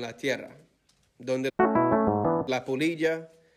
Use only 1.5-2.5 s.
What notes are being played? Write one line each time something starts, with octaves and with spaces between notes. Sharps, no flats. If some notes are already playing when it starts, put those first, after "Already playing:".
A3 C#4 F#4
B2 E4
A3 C#4
G#2
E3 B3 D4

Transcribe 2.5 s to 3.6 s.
la polilla